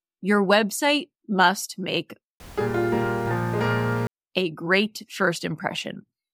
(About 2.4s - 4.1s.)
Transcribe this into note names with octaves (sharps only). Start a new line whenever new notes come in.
A#2 G3 G#4
F4
A#2 G3 A#3
A#2 F3
G#3
A#2 F3 A#3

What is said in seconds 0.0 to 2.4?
your website must make